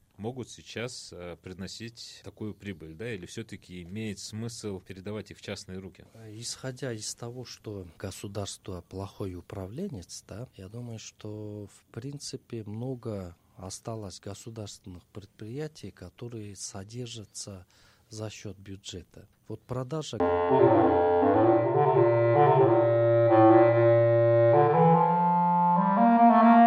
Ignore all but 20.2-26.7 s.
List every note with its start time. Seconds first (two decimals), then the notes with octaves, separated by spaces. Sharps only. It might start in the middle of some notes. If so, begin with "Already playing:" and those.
Already playing: F2
20.51 C3
20.60 A#2
20.67 A2
20.74 G2
20.83 F2
21.23 G2
21.34 A2
21.44 A#2
21.65 C3
21.75 D3
21.86 C3
21.95 A#2
22.35 D3
22.47 C3
22.59 A2
22.67 A#2
23.29 A2
23.51 A#2
23.71 A#2
24.53 D3
24.68 D3
24.74 E3
24.94 F3
25.77 G3
25.97 A#3
26.19 A#3
26.30 A3
26.42 A#3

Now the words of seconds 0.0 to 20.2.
могут сейчас э, приносить такую прибыль, да, или все-таки имеет смысл передавать их в частные руки? Исходя из того, что государство плохой управленец, да, я думаю, что в принципе много осталось государственных предприятий, которые содержатся за счет бюджета. Вот продажа